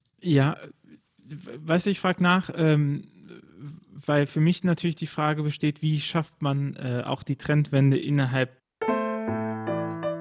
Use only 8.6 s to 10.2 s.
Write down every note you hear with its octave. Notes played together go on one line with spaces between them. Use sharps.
A4
A3 C5
A2
E3 D5
D5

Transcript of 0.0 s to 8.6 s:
Ja, weißt du, ich frage nach, ähm, weil für mich natürlich die Frage besteht, wie schafft man äh, auch die Trendwende innerhalb